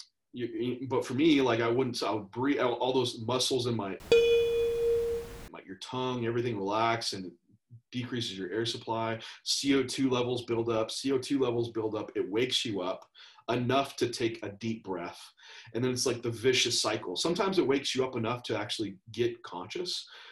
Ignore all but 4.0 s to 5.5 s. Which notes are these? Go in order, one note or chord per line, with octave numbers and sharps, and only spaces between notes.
A#4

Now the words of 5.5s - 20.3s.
my your tongue, everything relax and decreases your air supply. CO2 levels build up. CO2 levels build up. It wakes you up enough to take a deep breath, and then it's like the vicious cycle. Sometimes it wakes you up enough to actually get conscious.